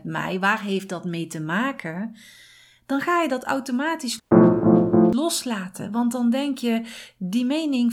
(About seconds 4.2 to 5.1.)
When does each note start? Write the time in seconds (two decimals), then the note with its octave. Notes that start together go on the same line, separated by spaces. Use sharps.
4.31 B1 A2 F3
4.62 B1 A2 F3
4.93 A2 F3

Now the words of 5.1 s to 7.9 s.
loslaten. Want dan denk je, die mening